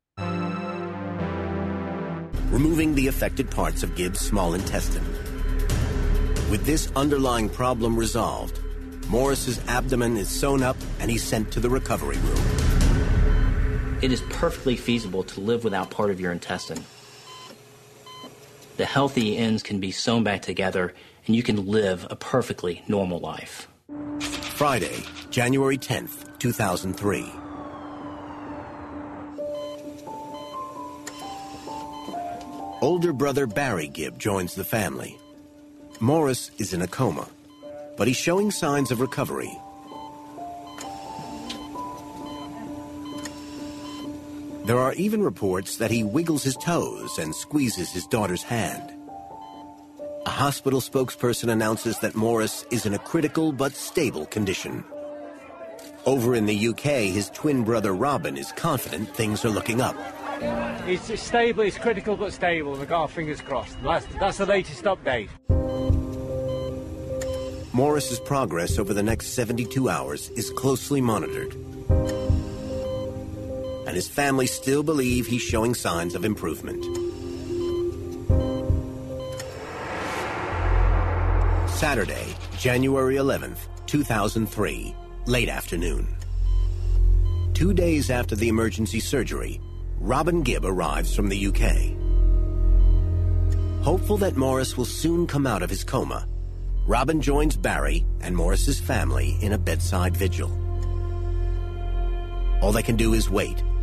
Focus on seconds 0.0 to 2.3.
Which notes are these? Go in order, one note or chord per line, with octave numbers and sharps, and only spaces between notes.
G2 F3 E6
F2 E3 G3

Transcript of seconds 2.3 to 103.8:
removing the affected parts of Gibbs' small intestine. With this underlying problem resolved, Maurice's abdomen is sewn up and he's sent to the recovery room. It is perfectly feasible to live without part of your intestine. The healthy ends can be sewn back together and you can live a perfectly normal life. Friday, January 10th, 2003. Older brother Barry Gibb joins the family. Maurice is in a coma, but he's showing signs of recovery. There are even reports that he wiggles his toes and squeezes his daughter's hand. A hospital spokesperson announces that Maurice is in a critical but stable condition. Over in the UK, his twin brother Robin is confident things are looking up. It's stable, it's critical but stable. We've got our fingers crossed. That's, that's the latest update. Maurice's progress over the next 72 hours is closely monitored. And his family still believe he's showing signs of improvement. Saturday, January 11th, 2003, late afternoon. Two days after the emergency surgery, Robin Gibb arrives from the UK. Hopeful that Maurice will soon come out of his coma, Robin joins Barry and Maurice's family in a bedside vigil. All they can do is wait